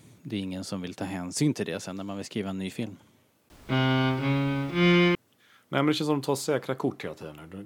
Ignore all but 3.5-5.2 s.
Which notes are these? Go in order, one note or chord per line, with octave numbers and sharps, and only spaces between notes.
C3
C#3
F3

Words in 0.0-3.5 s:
det är ingen som vill ta hänsyn till det sen när man vill skriva en ny film.